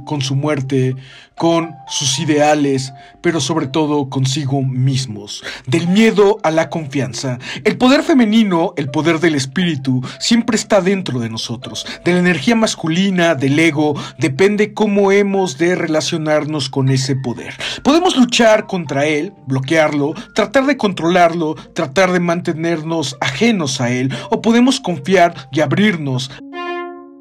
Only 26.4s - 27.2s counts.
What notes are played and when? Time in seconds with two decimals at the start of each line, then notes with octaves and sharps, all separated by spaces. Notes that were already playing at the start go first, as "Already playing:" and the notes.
Already playing: C#4
26.55 F4